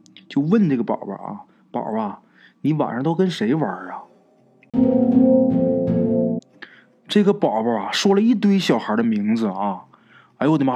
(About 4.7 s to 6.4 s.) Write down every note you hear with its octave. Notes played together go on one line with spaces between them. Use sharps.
A#2 G3 A#3 C4
B3
A#3
B3
A#2 G3 A#3 C4
A#2 F3 A3
A#2 F3 A3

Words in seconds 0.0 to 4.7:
就问这个宝宝啊，宝宝，你晚上都跟谁玩啊？